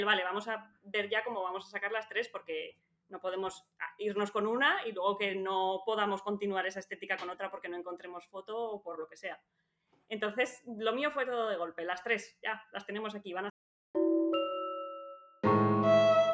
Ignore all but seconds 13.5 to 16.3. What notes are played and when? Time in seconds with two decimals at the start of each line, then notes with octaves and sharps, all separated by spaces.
13.95 E4 F#4 D5
14.32 C#5 E6 F7
15.43 A2 D#3 G#3 C5 A#5 C#6
15.85 E5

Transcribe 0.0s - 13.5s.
vale, vamos a ver ya cómo vamos a sacar las tres porque no podemos irnos con una y luego que no podamos continuar esa estética con otra porque no encontremos foto o por lo que sea. Entonces, lo mío fue todo de golpe, las tres, ya, las tenemos aquí, van a